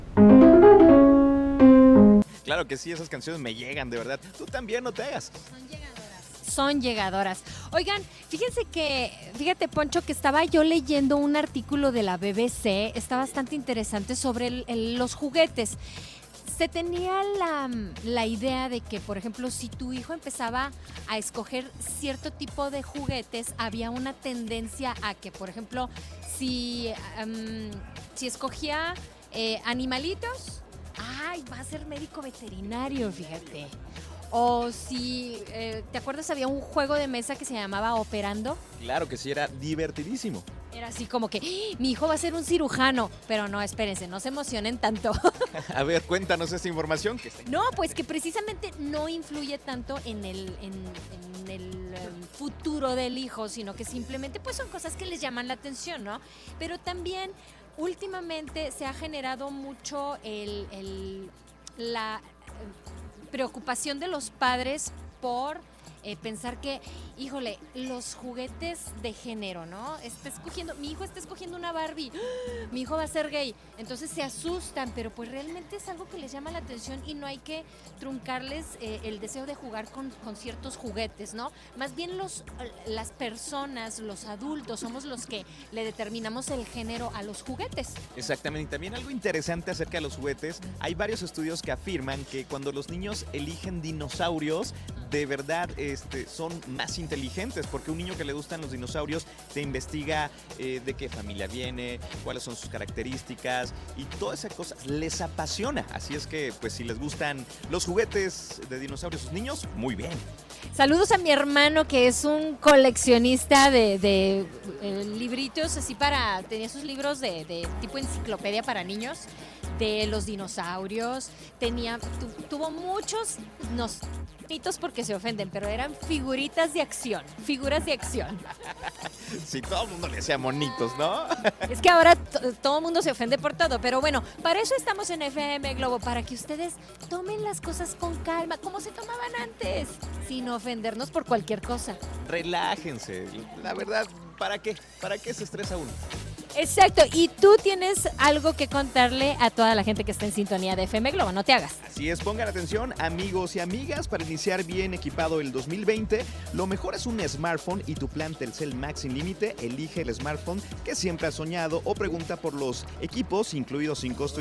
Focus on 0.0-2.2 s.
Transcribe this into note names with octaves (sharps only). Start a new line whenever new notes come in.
G#3
C4
E4
F4
G#4
G4
E4
C#4
C4
G#3